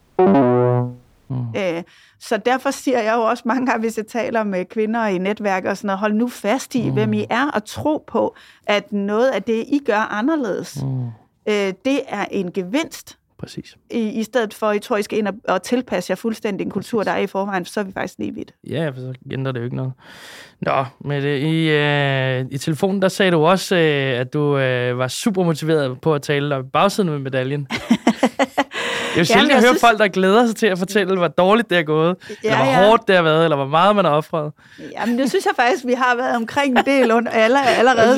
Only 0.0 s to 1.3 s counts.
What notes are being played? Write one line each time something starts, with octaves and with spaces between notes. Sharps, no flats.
F#3
G2
C#3
B2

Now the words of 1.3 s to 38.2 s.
Mm. Øh, så derfor siger jeg jo også mange gange, hvis jeg taler med kvinder i netværk og sådan noget, hold nu fast i, mm. hvem I er, og tro på, at noget af det, I gør anderledes, mm. øh, det er en gevinst Præcis. I, I stedet for, at I tror, I skal ind og, og tilpasse jer fuldstændig en kultur, Præcis. der er i forvejen, så er vi faktisk lige vidt. Ja, for så ændrer det jo ikke noget. Nå, men det, i, øh, i telefonen, der sagde du også, øh, at du øh, var super motiveret på at tale om bagsiden med medaljen. Jo sjældent, at høre synes... folk, der glæder sig til at fortælle, hvor dårligt det er gået, ja, eller hvor ja. hårdt det har været, eller hvor meget man har offret. Jamen, det synes jeg faktisk, vi har været omkring en del under alle, allerede.